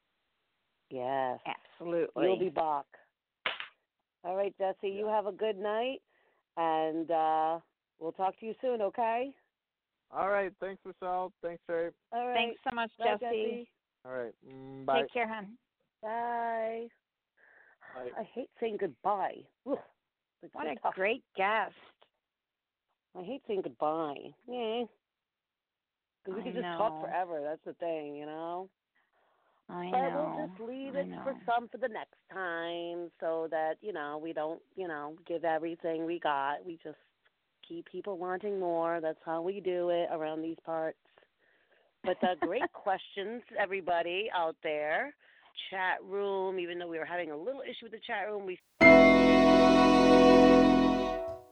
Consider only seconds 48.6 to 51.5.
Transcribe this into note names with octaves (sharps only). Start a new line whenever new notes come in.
F1 D#4 E4 F#4 B4 C7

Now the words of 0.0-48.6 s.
Yes. Absolutely. You'll be back. All right, Jesse, you have a good night, and uh, we'll talk to you soon, okay? All right. Thanks, Michelle. Thanks, Sherry. All right. Thanks so much, Bye, Jesse. All right. Mm, bye. Take care, hon. Bye. Bye. I hate saying goodbye. Ugh. What a tough. great guest. I hate saying goodbye. Yeah. Because we I could just talk forever. That's the thing, you know? I but know. we'll just leave it for some for the next time so that, you know, we don't, you know, give everything we got. We just keep people wanting more. That's how we do it around these parts. But uh, great questions, everybody out there. Chat room, even though we were having a little issue with the chat room, we